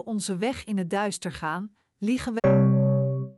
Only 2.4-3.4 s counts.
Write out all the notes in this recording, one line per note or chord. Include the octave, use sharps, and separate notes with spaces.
C3 G3 C#5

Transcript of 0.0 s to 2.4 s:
onze weg in het duister gaan, liegen we